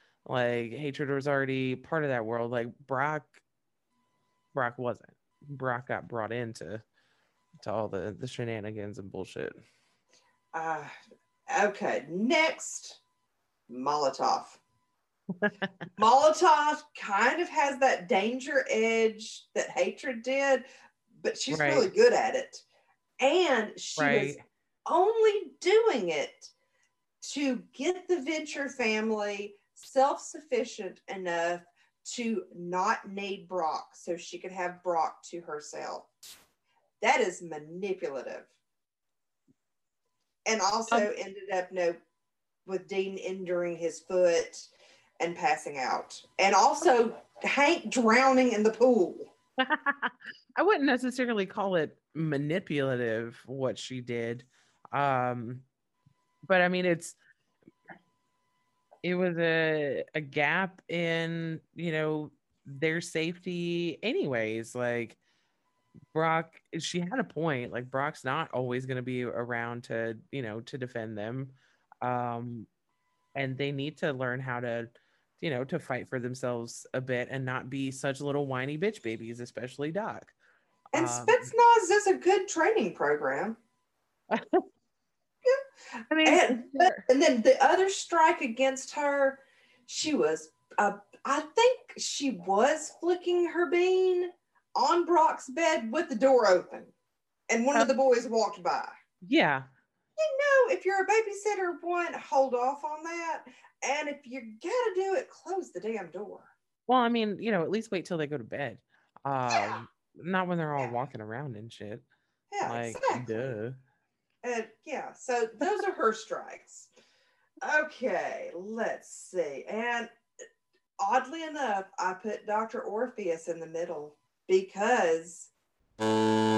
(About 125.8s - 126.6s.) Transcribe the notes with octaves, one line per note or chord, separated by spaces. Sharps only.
A2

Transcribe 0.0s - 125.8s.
Like hatred was already part of that world. Like Brock, Brock wasn't. Brock got brought into to all the the shenanigans and bullshit. Uh, okay, next, Molotov. Molotov kind of has that danger edge that Hatred did, but she's Right. really good at it. And she was Right. only doing it to get the Venture family self sufficient enough to not need Brock so she could have Brock to herself. That is manipulative. And also Um, ended up, know, with Dean injuring his foot and passing out. And also Hank drowning in the pool. I wouldn't necessarily call it manipulative what she did. Um but I mean it's it was a a gap in, you know, their safety anyways. Like Brock she had a point. Like Brock's not always going to be around to, you know, to defend them. Um and they need to learn how to you know, to fight for themselves a bit and not be such little whiny bitch babies, especially Doc. And Um, Spetsnaz is a good training program. yeah. I mean, And, sure. and then the other strike against her, she was, uh, I think she was flicking her bean on Brock's bed with the door open. And one of the boys walked by. yeah, You know, if you're a babysitter, one, hold off on that. And if you gotta do it, close the damn door. well, I mean, you know, at least wait till they go to bed. Um, Yeah. not when they're all Yeah. walking around and shit. Yeah, like, exactly. duh. And yeah, so those are her strikes. Okay, let's see. And oddly enough, I put Dr. Orpheus in the middle because